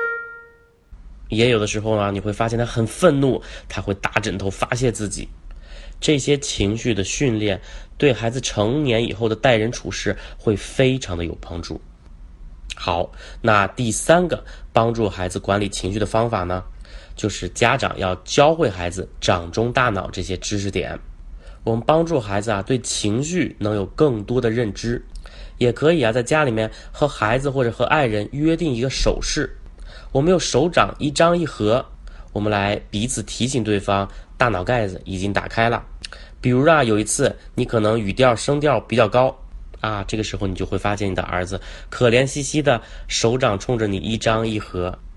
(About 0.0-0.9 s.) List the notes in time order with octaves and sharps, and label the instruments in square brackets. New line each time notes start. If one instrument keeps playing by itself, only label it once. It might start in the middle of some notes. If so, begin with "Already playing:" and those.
Already playing: [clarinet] A#4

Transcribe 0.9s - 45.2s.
也有的时候呢，你会发现他很愤怒，他会打枕头发泄自己。这些情绪的训练对孩子成年以后的待人处事会非常的有帮助。好，那第三个帮助孩子管理情绪的方法呢，就是家长要教会孩子掌中大脑这些知识点。我们帮助孩子啊，对情绪能有更多的认知，也可以啊，在家里面和孩子或者和爱人约定一个手势，我们用手掌一张一合，我们来彼此提醒对方，大脑盖子已经打开了。比如啊，有一次你可能语调声调比较高。啊，这个时候你就会发现你的儿子可怜兮兮的手掌冲着你一张一合，